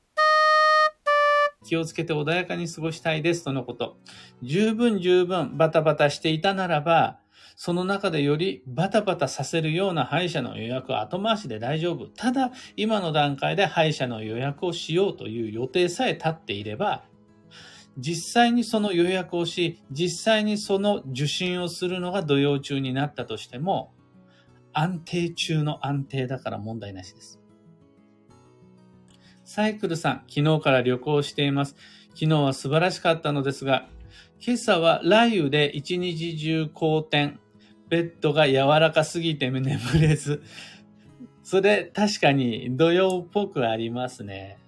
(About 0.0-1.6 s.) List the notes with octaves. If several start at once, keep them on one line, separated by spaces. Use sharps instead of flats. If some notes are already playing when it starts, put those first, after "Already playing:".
D#5
D5